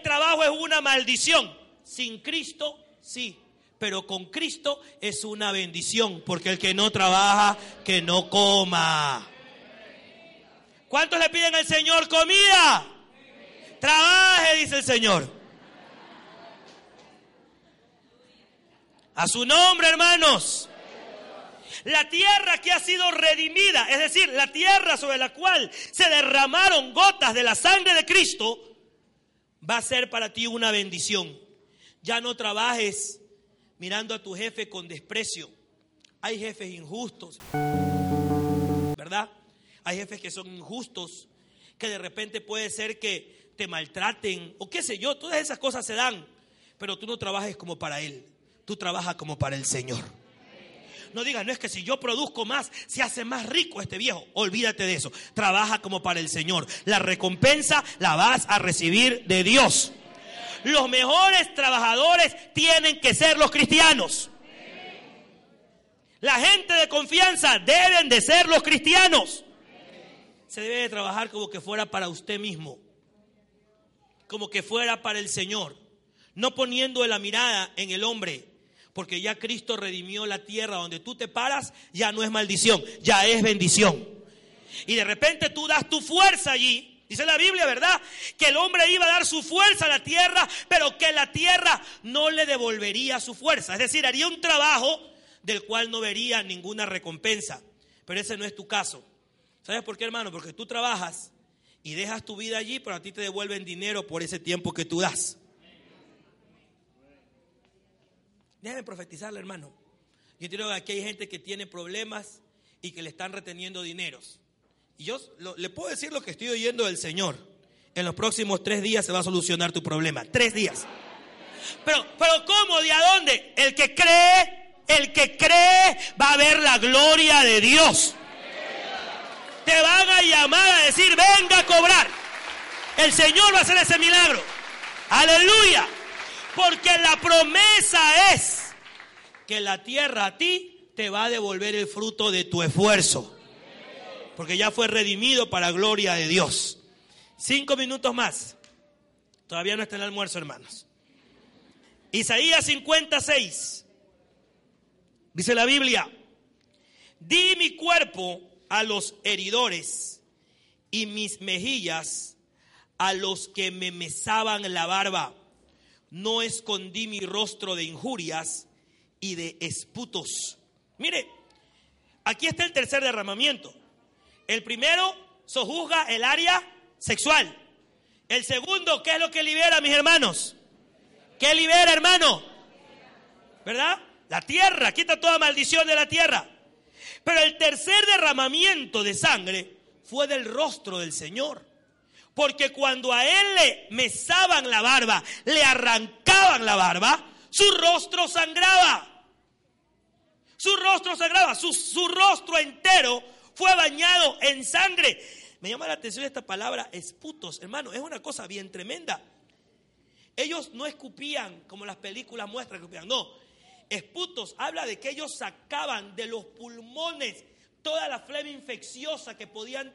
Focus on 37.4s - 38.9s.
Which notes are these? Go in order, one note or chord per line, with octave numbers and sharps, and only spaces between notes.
D3 F#5
F#2
F#2
D3
D3
F#2
D3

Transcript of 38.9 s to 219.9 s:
¿verdad? Hay jefes que son injustos, que de repente puede ser que te maltraten o qué sé yo, todas esas cosas se dan, pero tú no trabajes como para él, tú trabajas como para el Señor. No digas, no es que si yo produzco más, se hace más rico este viejo. Olvídate de eso. Trabaja como para el Señor. La recompensa la vas a recibir de Dios. Los mejores trabajadores tienen que ser los cristianos. La gente de confianza deben de ser los cristianos. Se debe de trabajar como que fuera para usted mismo. Como que fuera para el Señor. No poniendo la mirada en el hombre, porque ya Cristo redimió la tierra donde tú te paras, ya no es maldición, ya es bendición. Y de repente tú das tu fuerza allí. Dice la Biblia, ¿verdad? Que el hombre iba a dar su fuerza a la tierra, pero que la tierra no le devolvería su fuerza. Es decir, haría un trabajo del cual no vería ninguna recompensa. Pero ese no es tu caso. ¿Sabes por qué, hermano? Porque tú trabajas y dejas tu vida allí, pero a ti te devuelven dinero por ese tiempo que tú das. Déjeme profetizarle, hermano. Yo creo que aquí hay gente que tiene problemas y que le están reteniendo dineros. Y yo le puedo decir lo que estoy oyendo del Señor. En los próximos tres días se va a solucionar tu problema. Tres días. Pero, pero ¿cómo? ¿De a dónde? El que cree, el que cree va a ver la gloria de Dios. Te van a llamar a decir, venga a cobrar. El Señor va a hacer ese milagro. Aleluya. Porque la promesa es que la tierra a ti te va a devolver el fruto de tu esfuerzo. Porque ya fue redimido para gloria de Dios. Cinco minutos más. Todavía no está el almuerzo, hermanos. Isaías 56. Dice la Biblia, di mi cuerpo a los heridores y mis mejillas a los que me mesaban la barba. No escondí mi rostro de injurias y de esputos. Mire, aquí está el tercer derramamiento. El primero sojuzga el área sexual. El segundo, ¿qué es lo que libera, mis hermanos? ¿Qué libera, hermano? ¿Verdad? La tierra, quita toda maldición de la tierra. Pero el tercer derramamiento de sangre fue del rostro del Señor. Porque cuando a él le mesaban la barba, le arrancaban la barba, su rostro sangraba. Su rostro sangraba, su, su rostro entero fue bañado en sangre. Me llama la atención esta palabra, esputos, hermano, es una cosa bien tremenda. Ellos no escupían como las películas muestran que escupían, no. Esputos habla de que ellos sacaban de los pulmones toda la flema infecciosa que podían